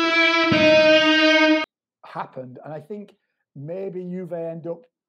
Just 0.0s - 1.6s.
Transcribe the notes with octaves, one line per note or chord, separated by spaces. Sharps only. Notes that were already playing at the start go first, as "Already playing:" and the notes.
Already playing: E4
D#4